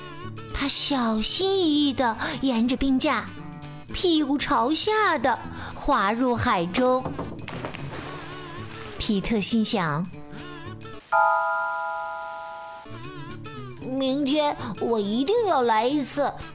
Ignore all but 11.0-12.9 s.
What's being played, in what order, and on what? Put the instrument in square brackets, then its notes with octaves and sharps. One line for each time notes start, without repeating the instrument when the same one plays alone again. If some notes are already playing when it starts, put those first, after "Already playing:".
[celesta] E5 G#5 A5 B5 D#6 F6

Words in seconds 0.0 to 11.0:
他小心翼翼地沿着冰架，屁股朝下的滑入海中。皮特心想：